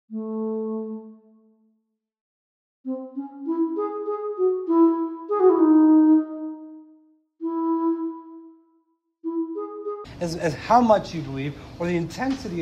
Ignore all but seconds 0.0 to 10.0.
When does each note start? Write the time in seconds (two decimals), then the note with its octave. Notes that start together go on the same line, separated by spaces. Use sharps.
0.11 A3
2.85 C4
3.16 C#4
3.46 E4
3.77 G#4
4.06 G#4
4.38 F#4
4.68 E4
5.29 G#4
5.40 F#4
5.50 E4
5.59 D#4
7.42 E4
9.24 E4
9.55 G#4
9.85 G#4